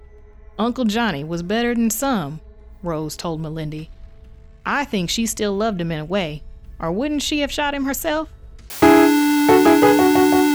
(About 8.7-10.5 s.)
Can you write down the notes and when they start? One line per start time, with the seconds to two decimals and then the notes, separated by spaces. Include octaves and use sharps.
8.82 D4 E4 G#4
9.49 F#4 A4
9.65 E4 G#4
9.82 G#4 B4
9.99 F#4
10.15 F#4
10.32 F#4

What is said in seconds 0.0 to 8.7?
Uncle Johnny was better than some, Rose told Melindy. I think she still loved him in a way, or wouldn't she have shot him herself?